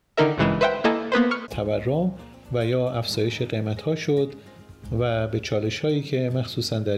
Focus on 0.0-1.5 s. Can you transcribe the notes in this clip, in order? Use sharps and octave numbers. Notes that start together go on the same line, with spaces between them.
D3 D#3 D#4 E4 A#4 E5
G#1 G2 C#3 E3 G#3 E7
B4 C5 E5 F#5 G5
A#3 E4 A4 D#5 G#5 A5
A#3 B3 B4 C5
C#6 F6 C#7